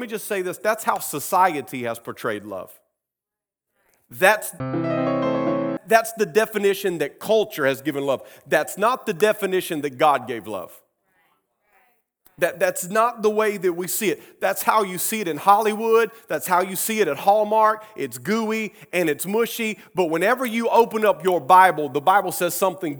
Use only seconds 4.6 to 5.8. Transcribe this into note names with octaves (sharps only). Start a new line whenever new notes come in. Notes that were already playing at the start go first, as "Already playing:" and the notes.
Already playing: C3
E3
E5
D#5
C4
C#5
A3 C5
C#5
E3 C#5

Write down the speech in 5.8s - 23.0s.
that's the definition that culture has given love. That's not the definition that God gave love. That, that's not the way that we see it. That's how you see it in Hollywood. That's how you see it at Hallmark. It's gooey and it's mushy. But whenever you open up your Bible, the Bible says something